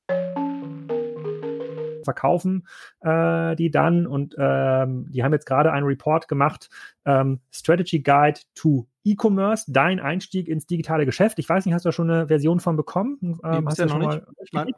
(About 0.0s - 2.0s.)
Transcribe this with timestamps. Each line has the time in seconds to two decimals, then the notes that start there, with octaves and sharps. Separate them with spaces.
0.09 F3 C#5
0.36 C#4
0.62 D#3
0.89 B3 A#4
1.16 D#3
1.24 G#4
1.43 C#4 A#4
1.60 B4
1.69 D#3
1.77 A#4